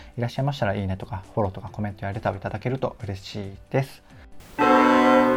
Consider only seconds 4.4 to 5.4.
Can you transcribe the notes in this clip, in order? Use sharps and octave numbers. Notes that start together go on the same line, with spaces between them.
B2 D4 A4 C5